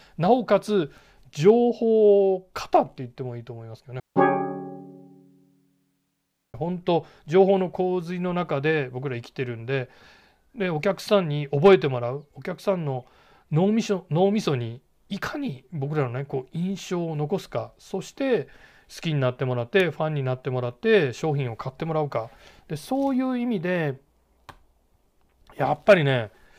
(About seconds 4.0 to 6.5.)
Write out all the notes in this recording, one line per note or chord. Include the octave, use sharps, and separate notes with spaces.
D3 F#3 C#4 G4 G#4 C#5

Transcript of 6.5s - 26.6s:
本当情報の洪水の中で僕ら生きてるんででお客さんに覚えてもらう。お客さんの脳みそ脳みそにいかに僕らのねこう印象を残すか。そして好きになってもらってファンになってもらって商品を買ってもらうか。でそういう意味でやっぱりね